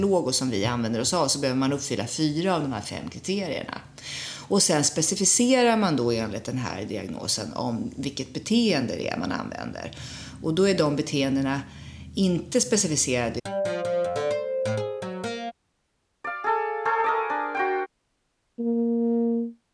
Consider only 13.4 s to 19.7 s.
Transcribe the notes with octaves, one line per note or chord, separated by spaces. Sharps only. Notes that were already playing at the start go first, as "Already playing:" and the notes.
G3
F3
F3
F2
D3
C5
A2
G#4
F#3
A#3
D5 F5
G#4 A4
G#4 A4 C5 C#5
A#4 D#5 D6
D4
F#4 C5 G5
A#3